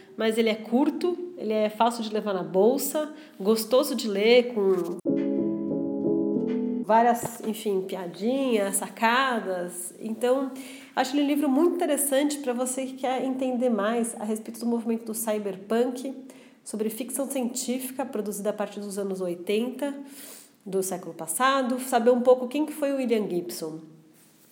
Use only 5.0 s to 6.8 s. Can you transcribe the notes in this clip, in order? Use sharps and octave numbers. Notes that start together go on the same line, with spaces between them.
G#3 C#4 E4
G#3 C#4 E4
G#3 C#4 E4
G#3 C#4 E4
G#3 B3 E4 A4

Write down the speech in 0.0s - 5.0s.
mas ele é curto, ele é fácil de levar na bolsa, gostoso de ler, com